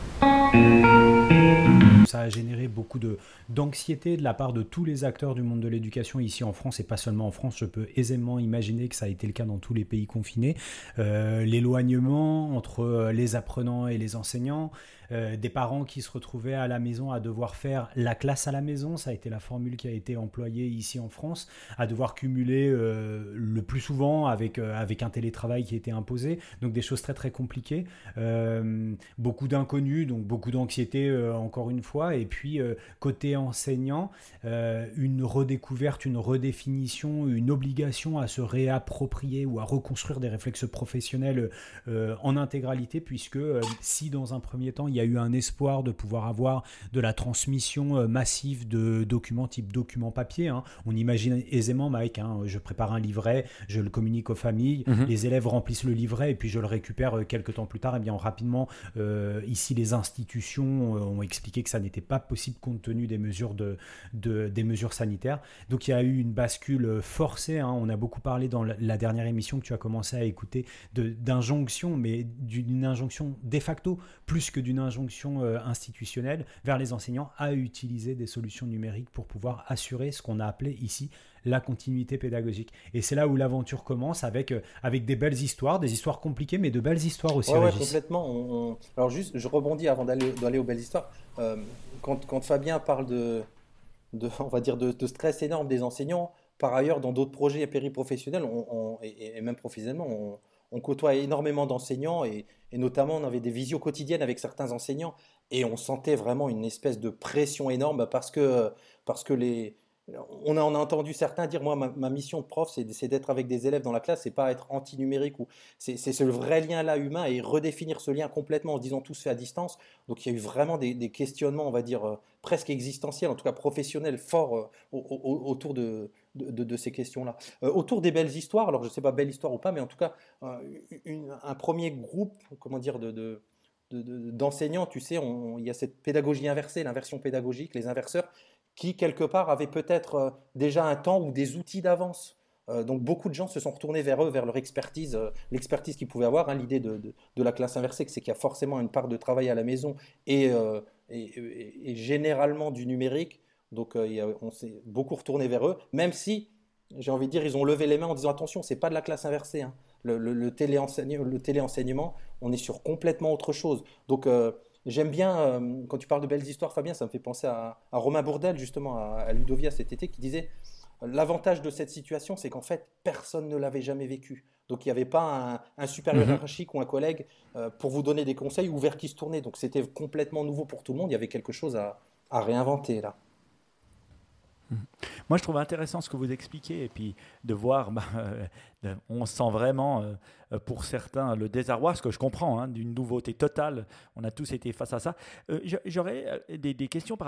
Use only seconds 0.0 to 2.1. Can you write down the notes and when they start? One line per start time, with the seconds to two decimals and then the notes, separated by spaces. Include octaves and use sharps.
0.22 C#4
0.54 A#2
0.84 A#4
1.30 E3
1.66 B1
1.82 G#2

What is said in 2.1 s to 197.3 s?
ça a généré beaucoup d'anxiété de, la part de tous les acteurs du monde de l'éducation ici en France et pas seulement en France. Je peux aisément imaginer que ça a été le cas dans tous les pays confinés. L'éloignement entre les apprenants et les enseignants. Euh, des parents qui se retrouvaient à la maison à devoir faire la classe à la maison, ça a été la formule qui a été employée ici en France, à devoir cumuler euh, le plus souvent avec, euh, avec un télétravail qui était imposé, donc des choses très très compliquées, beaucoup d'inconnus, donc beaucoup d'anxiété encore une fois, et puis côté enseignant, une redécouverte, une redéfinition, une obligation à se réapproprier ou à reconstruire des réflexes professionnels en intégralité, puisque si dans un premier temps il y a eu un espoir de pouvoir avoir de la transmission euh, massive de documents type documents papier. Hein. On imagine aisément, Mike, hein, je prépare un livret, je le communique aux familles, mhm. les élèves remplissent le livret et puis je le récupère euh, quelques temps plus tard. Et eh bien rapidement, euh, ici les institutions ont expliqué que ça n'était pas possible compte tenu des mesures, de, des mesures sanitaires. Donc il y a eu une bascule forcée. Hein. On a beaucoup parlé dans la dernière émission que tu as commencé à écouter d'injonction, mais d'une injonction de facto plus que d'une injonction euh, institutionnelle vers les enseignants à utiliser des solutions numériques pour pouvoir assurer ce qu'on a appelé ici la continuité pédagogique. Et c'est là où l'aventure commence avec, euh, avec des belles histoires, des histoires compliquées, mais de belles histoires aussi. Oui, complètement. Alors juste, je rebondis avant d'aller aux belles histoires. Euh, quand, quand, Fabien parle de, de, on va dire de, stress énorme des enseignants, par ailleurs, dans d'autres projets périprofessionnels on, et, et, même professionnellement, on, on côtoie énormément d'enseignants et, notamment on avait des visios quotidiennes avec certains enseignants et on sentait vraiment une espèce de pression énorme parce que, parce que les, on a, entendu certains dire, moi, ma, mission de prof, c'est d'être avec des élèves dans la classe, c'est pas être anti-numérique. ou C'est ce vrai lien-là humain et redéfinir ce lien complètement en se disant tout se fait à distance. Donc il y a eu vraiment des, questionnements, on va dire, euh, presque existentiels, en tout cas professionnels, forts euh, autour de, de, ces questions-là. Euh, autour des belles histoires, alors je sais pas belle histoire ou pas, mais en tout cas, un premier groupe, comment dire, de d'enseignants, tu sais, il y a cette pédagogie inversée, l'inversion pédagogique, les inverseurs, qui, quelque part, avaient peut-être euh, déjà un temps ou des outils d'avance. Euh, donc beaucoup de gens se sont retournés vers eux, vers leur expertise, euh, l'expertise qu'ils pouvaient avoir. Hein, L'idée de, la classe inversée, c'est qu'il y a forcément une part de travail à la maison et, généralement du numérique. Donc on s'est beaucoup retourné vers eux, même si, j'ai envie de dire, ils ont levé les mains en disant attention, c'est pas de la classe inversée. Hein. Le téléenseignement, on est sur complètement autre chose. Donc J'aime bien, euh, quand tu parles de belles histoires, Fabien, ça me fait penser à, Romain Bourdel, justement, à, Ludovia cet été, qui disait L'avantage de cette situation, c'est qu'en fait, personne ne l'avait jamais vécu. Donc, il n'y avait pas un, supérieur mhm. hiérarchique ou un collègue euh, pour vous donner des conseils ou vers qui se tourner. Donc, c'était complètement nouveau pour tout le monde. Il y avait quelque chose à, réinventer là. Mhm. Moi, je trouve intéressant ce que vous expliquez et puis de voir, bah, euh, on sent vraiment euh, pour certains le désarroi, ce que je comprends, hein, d'une nouveauté totale. On a tous été face à ça. Euh, j'aurais euh, des, questions par